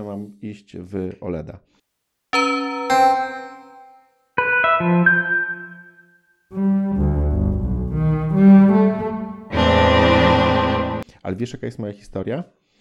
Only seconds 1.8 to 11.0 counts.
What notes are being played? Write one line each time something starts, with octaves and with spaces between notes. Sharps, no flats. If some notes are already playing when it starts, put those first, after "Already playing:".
C#4 B4 A#5
C4
B4
E5
F3
G6
G3
D2
G1
B1
D#3
G3
A3
E2 A2 E3 G#3 C4 D4